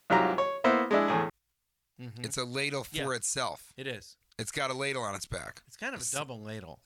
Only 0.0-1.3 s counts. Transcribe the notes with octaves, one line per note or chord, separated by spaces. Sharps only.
C2 G#2 F#3 F4 G4 A#5
C#5
A#3 B3 E4 C5
G#3 D4 E4
E2 A2 G#4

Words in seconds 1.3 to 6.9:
It's a ladle for Mm-hmm. Yeah. itself. It is. It's got a ladle on its back. It's kind of a double ladle.